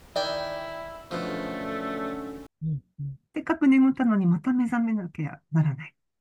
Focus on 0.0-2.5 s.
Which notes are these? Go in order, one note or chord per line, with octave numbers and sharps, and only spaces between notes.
D#3 E4 D5 G5 G#5
F#2 B2 D3 F3 A3 C#4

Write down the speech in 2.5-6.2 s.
うん、うんせっかく眠ったのにまた目覚めなきゃならない。